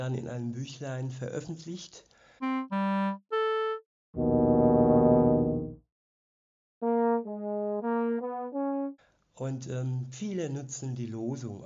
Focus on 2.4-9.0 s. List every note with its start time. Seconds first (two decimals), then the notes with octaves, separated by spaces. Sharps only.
2.42 C4
2.72 G3
3.32 A4
4.16 A#1 D#2 B2 D#3
6.83 A#3
7.25 G#3
7.82 A#3
8.22 B3
8.54 C#4